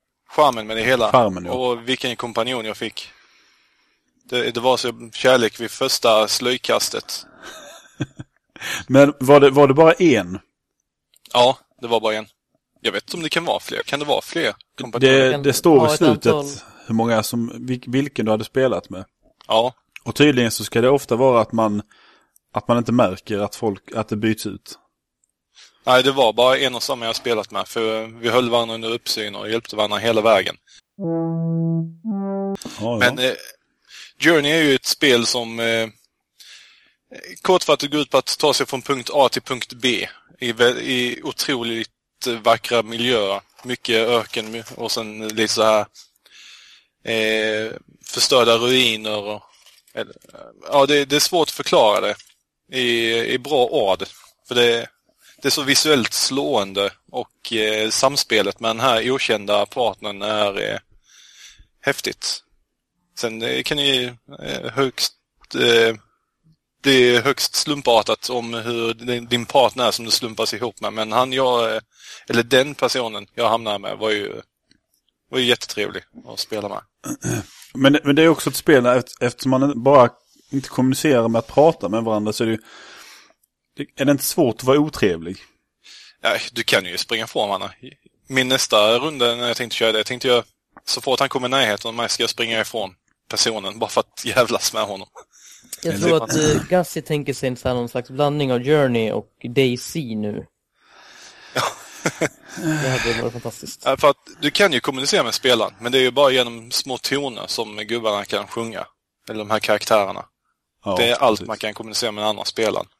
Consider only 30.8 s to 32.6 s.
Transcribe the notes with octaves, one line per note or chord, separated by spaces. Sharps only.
G3
E3
A3
G3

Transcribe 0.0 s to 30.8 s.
Charmen med det hela. Charmen, ja. Och vilken kompanjon jag fick. Det, det var så kärlek vid första slöjkastet. Men var det, var det bara en? Ja, det var bara en. Jag vet inte om det kan vara fler. Kan det vara fler kompanjoner? Det, det står i slutet antal- hur många som, vil- vilken du hade spelat med. Ja, Och tydligen så ska det ofta vara att man, att man inte märker att folk, att det byts ut. nej det var bara en och samma jag spelat med. För vi höll varandra under uppsyn och hjälpte varandra hela vägen.